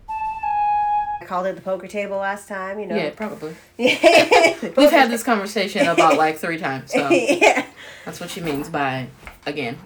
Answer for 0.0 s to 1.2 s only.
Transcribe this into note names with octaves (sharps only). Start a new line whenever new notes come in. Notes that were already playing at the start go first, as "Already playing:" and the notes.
A5
A5
A5
G#5